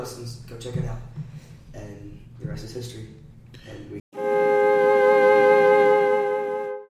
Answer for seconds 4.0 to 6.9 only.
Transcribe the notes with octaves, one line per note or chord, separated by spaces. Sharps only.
G#4 C5